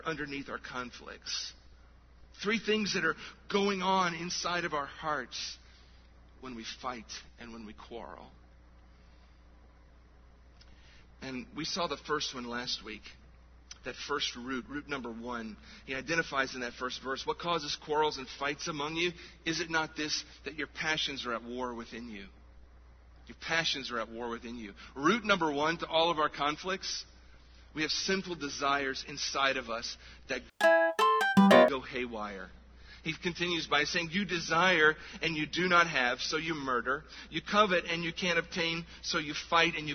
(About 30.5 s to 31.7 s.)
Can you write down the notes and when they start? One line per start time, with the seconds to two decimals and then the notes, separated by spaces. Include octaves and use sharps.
30.61 E4 G#5
30.99 A4 C6
31.21 G5
31.37 G3 B4
31.51 B3 F4 G4 B4 C#5 D#5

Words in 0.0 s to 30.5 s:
underneath our conflicts. Three things that are going on inside of our hearts when we fight and when we quarrel. And we saw the first one last week. That first root, root number one. He identifies in that first verse what causes quarrels and fights among you? Is it not this, that your passions are at war within you? Your passions are at war within you. Root number one to all of our conflicts we have sinful desires inside of us that